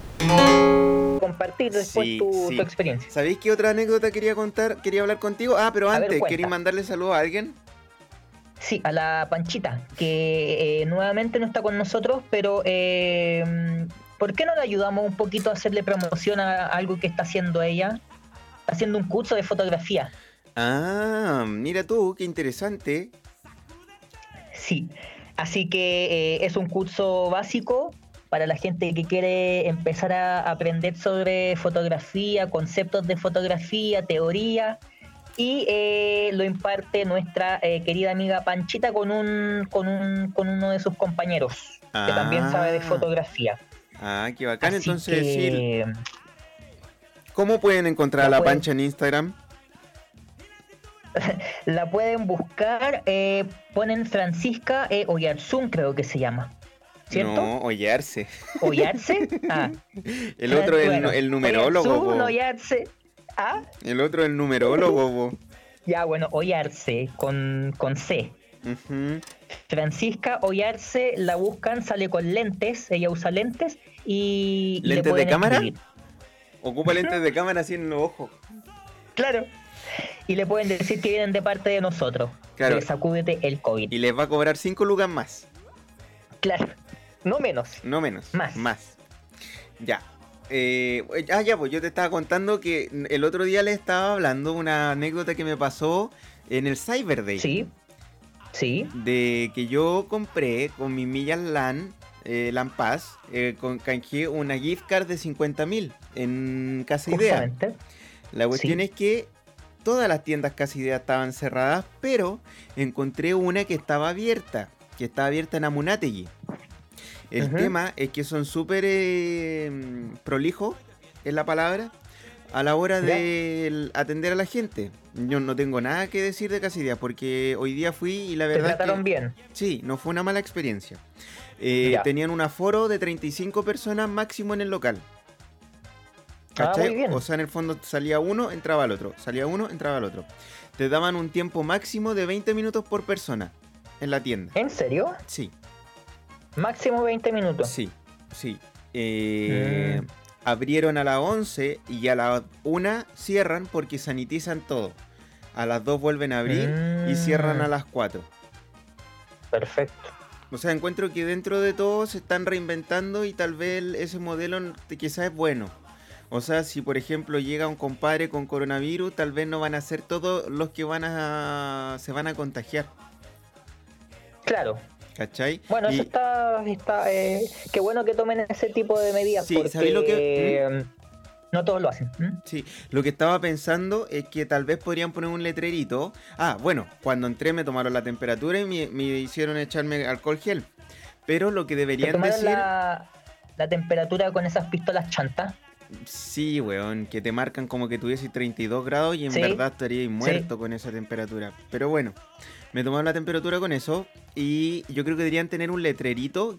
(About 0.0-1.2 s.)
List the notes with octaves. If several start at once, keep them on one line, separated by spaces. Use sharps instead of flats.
E3
F3
C#4
G#4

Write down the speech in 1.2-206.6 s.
compartir después Sí, tu, sí. tu experiencia. ¿Sabéis qué otra anécdota quería contar? Quería hablar contigo. Ah, pero antes. ¿queréis mandarle saludos a alguien? Sí, a la Panchita, que eh, nuevamente no está con nosotros, pero eh, ¿por qué no le ayudamos un poquito a hacerle promoción a algo que está haciendo ella? Haciendo un curso de fotografía. Ah, mira tú, qué interesante. Sí, así que eh, es un curso básico para la gente que quiere empezar a aprender sobre fotografía, conceptos de fotografía, teoría. Y eh, lo imparte nuestra eh, querida amiga Panchita con un, con un con uno de sus compañeros, que Ah. también sabe de fotografía. Ah, qué bacán. Así Entonces, que, ¿cómo pueden encontrar a La la pueden- pancha en Instagram? la pueden buscar, eh, ponen Francisca eh, Oyarzún, creo que se llama. ¿Cierto? No, hollarse. ¿Oyarse? Ah. El otro es el, Bueno, el numerólogo. Oyarzún. Oyarse. Ah, El otro es el numerólogo. po. ya, bueno, Oyarse con, con C. Francisca Oyarse la buscan, sale con lentes, ella usa lentes y. y le ¿Lentes de cámara? escribir. Ocupa lentes de cámara así en los ojos. Claro. Y le pueden decir que vienen de parte de nosotros. Claro. De Sacúdete el COVID. Y les va a cobrar 5 lucas más. Claro. No menos. No menos. Más. Más. Ya. Eh, ah, ya, pues yo te estaba contando que el otro día le estaba hablando una anécdota que me pasó en el Cyber Day. Sí. Sí. De que yo compré con mis millas LAN, eh, LAN Pass, eh, con, canjeé una gift card de 50 mil en Casa Idea. La cuestión Sí. es que todas las tiendas Casa Idea estaban cerradas, pero encontré una que estaba abierta, que estaba abierta en Amunategui. El tema es que son súper eh, prolijos, es la palabra, a la hora de atender a la gente. Yo no tengo nada que decir de Casa Idea, porque hoy día fui y la Te verdad es trataron que... bien. Sí, no fue una mala experiencia. Eh, tenían un aforo de 35 personas máximo en el local. Ah, ¿Cachai? muy bien. O sea, en el fondo salía uno, entraba el otro. Salía uno, entraba el otro. Te daban un tiempo máximo de 20 minutos por persona en la tienda. ¿En serio? Sí, Máximo 20 minutos. sí, sí. Eh, Mm. Abrieron a las 11 y a las 1 cierran porque sanitizan todo. A las 2 vuelven a abrir y Mm. cierran a las 4. Perfecto. O sea, encuentro que dentro de todo se están reinventando y tal vez ese modelo quizás es bueno. O sea, si por ejemplo llega un compadre con coronavirus, tal vez no van a ser todos los que van a se van a contagiar, Claro. ¿Cachai? Bueno, Y- eso está, está eh, qué bueno que tomen ese tipo de medidas Sí, porque ¿sabéis lo que- eh, no todos lo hacen. Sí, lo que estaba pensando es que tal vez podrían poner un letrerito. Ah, bueno, cuando entré me tomaron la temperatura y me, me hicieron echarme alcohol gel. Pero lo que ¿Te deberían decir... la, la temperatura con esas pistolas chantas? Sí, weón, que te marcan como que tuviese 32 grados y en Sí. verdad estarías muerto con esa temperatura. Pero bueno, me tomaron la temperatura con eso y yo creo que deberían tener un letrerito